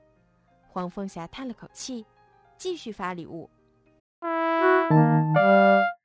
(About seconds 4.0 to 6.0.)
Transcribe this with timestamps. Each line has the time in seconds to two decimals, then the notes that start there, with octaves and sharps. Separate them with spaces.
4.25 E4
4.59 F#4
4.90 D#3 A#3 A5
5.36 G3 D5 F5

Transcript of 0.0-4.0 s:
黄凤霞叹了口气，继续发礼物。